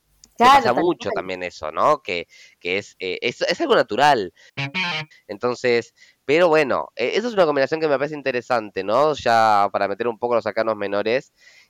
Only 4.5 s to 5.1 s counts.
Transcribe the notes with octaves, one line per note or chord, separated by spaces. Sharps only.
C#3
F#3
F3
D#3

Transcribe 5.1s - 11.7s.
Entonces, pero bueno, eh, eso es una combinación que me parece interesante, ¿no? Ya para meter un poco los arcanos menores.